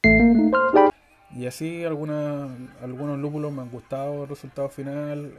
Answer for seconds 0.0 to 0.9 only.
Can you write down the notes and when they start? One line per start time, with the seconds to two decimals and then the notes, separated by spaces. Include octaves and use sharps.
0.04 A1 A3 C7
0.20 A#3
0.35 A3 D#4
0.53 C5 C6 F6
0.73 D#4 G4 G#4 D5 G5 B5